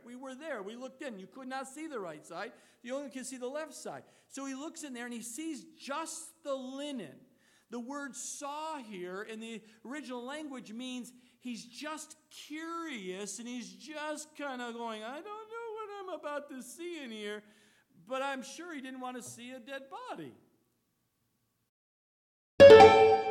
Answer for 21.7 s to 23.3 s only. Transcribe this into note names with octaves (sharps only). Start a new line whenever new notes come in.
C#5
A4
G5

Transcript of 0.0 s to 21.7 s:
We were there. We looked in. You could not see the right side, you only could see the left side. So he looks in there and he sees just the linen. The word saw here in the original language means he's just curious and he's just kind of going, I don't know what I'm about to see in here but I'm sure he didn't want to see a dead body.